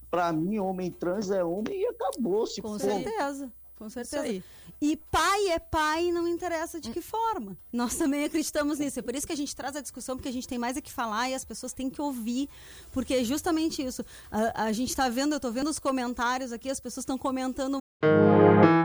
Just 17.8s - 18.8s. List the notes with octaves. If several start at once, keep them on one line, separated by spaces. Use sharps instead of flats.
G#2 D#3 F3 G#3
E3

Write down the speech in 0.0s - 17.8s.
Para mim, homem trans é homem e acabou-se. Com Pô, certeza. Com certeza. aí. E pai é pai, não interessa de que forma. Nós também acreditamos nisso. É por isso que a gente traz a discussão, porque a gente tem mais a que falar e as pessoas têm que ouvir. Porque é justamente isso. A, a gente está vendo, eu estou vendo os comentários aqui, as pessoas estão comentando